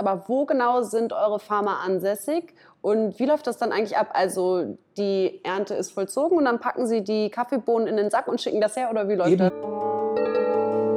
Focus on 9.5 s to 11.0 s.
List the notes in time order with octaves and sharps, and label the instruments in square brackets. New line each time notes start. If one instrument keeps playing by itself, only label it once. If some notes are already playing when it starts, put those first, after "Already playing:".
Already playing: [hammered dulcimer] A2 D4 [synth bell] A4
[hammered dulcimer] G#3
A2
A2
[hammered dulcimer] D4 [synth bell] B4
[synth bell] A4
[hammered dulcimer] G#3 [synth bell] B4
[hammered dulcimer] A2
A2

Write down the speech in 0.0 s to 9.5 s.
aber wo genau sind eure Farmer ansässig und wie läuft das dann eigentlich ab? Also die Ernte ist vollzogen und dann packen sie die Kaffeebohnen in den Sack und schicken das her oder wie läuft eben das?